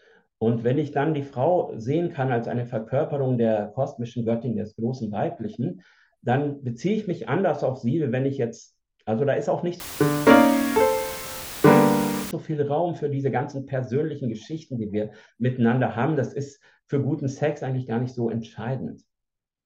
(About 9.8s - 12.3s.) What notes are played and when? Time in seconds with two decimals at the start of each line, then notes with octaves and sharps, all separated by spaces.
10.01 D3
10.27 A#3 C#4 D#4 A#4 D5 F5
10.76 A4 C5
11.64 D3 G3 A#3 B3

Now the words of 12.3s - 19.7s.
so viel Raum für diese ganzen persönlichen Geschichten, die wir miteinander haben. Das ist für guten Sex eigentlich gar nicht so entscheidend.